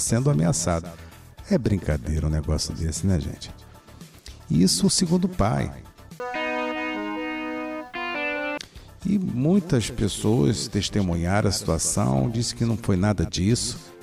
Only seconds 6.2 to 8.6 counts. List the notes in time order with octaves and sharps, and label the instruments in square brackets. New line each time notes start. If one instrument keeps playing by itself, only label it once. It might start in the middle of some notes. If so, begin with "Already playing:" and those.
Already playing: [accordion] B3
[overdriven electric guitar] D#4
[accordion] B3
G#3
B3
[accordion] B3 [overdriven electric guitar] F4
[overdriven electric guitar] D4
[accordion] C4